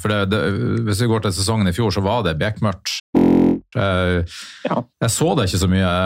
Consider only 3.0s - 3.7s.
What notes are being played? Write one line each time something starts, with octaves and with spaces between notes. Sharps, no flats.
F1